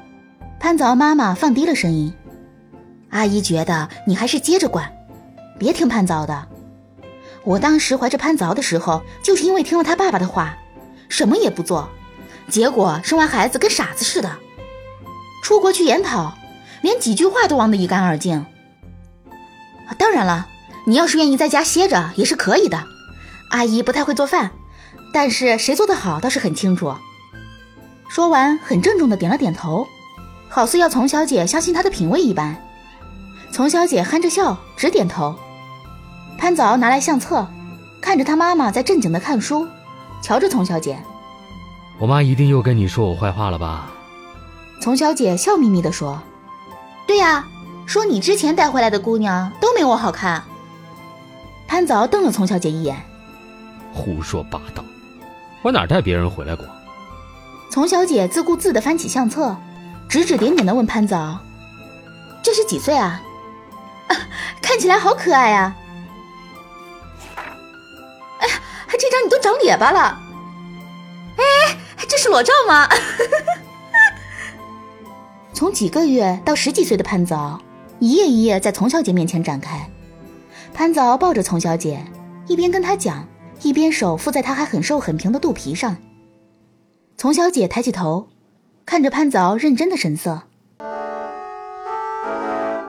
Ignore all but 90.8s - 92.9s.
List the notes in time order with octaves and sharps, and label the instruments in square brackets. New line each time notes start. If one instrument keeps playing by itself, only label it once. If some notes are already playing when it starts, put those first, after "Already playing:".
Already playing: [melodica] A3 D4
F#4 G#4
G4 A4
A3 C#4 E4 G#4 A#4
F#4 G#4
G4